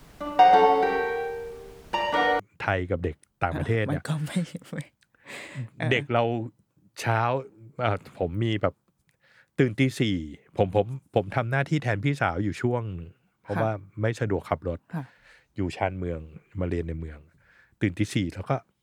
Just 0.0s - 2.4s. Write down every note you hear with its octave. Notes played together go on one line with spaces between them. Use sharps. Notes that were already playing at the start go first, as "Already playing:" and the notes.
D4
G#4 C5 F#5 A#5
C#4 A4
G4 A#4
D5 A#5
D4 A#4 B4 F#5